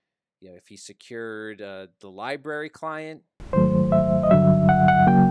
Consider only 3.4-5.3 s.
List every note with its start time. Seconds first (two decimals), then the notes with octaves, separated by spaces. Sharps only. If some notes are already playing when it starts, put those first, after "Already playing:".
3.53 G#2 D#3 F#3 A3 C5
3.92 E5
4.23 D#5
4.31 G2 D3 F#3 E5
4.69 F#5
4.88 F#5
5.07 C#3 F#3 A#3 G5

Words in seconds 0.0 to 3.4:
you know if he secured uh, the library client.